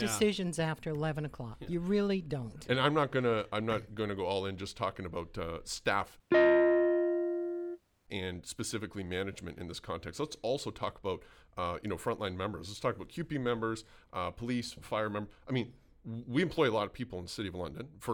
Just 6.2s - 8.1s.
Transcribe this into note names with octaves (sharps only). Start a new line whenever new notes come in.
F4 D#5